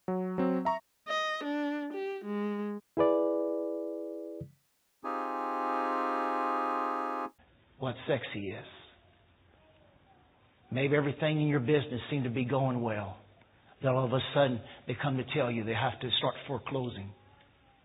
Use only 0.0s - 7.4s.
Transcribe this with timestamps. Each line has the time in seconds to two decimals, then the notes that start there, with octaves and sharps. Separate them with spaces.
0.08 F#3
0.38 F#3 C4
0.65 E5 A#5 C#6
1.08 D#5
1.44 D4
1.94 G4
2.25 G#3
2.97 E4 G#4 B4 D5
5.04 C4 D#4 F4 G4 G#4 G#5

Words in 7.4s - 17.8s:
what sex he is. Maybe everything in your business seemed to be going well. Then all of a sudden they come to tell you they have to start foreclosing.